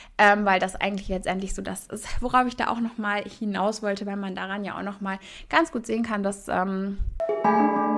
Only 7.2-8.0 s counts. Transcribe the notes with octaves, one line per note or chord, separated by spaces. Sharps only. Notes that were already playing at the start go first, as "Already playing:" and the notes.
Already playing: E5
G#4
A3 G#5 B5
D4
A3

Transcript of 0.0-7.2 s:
ähm, weil das eigentlich letztendlich so das ist, worauf ich da auch nochmal hinaus wollte, weil man daran ja auch nochmal ganz gut sehen kann, dass ähm,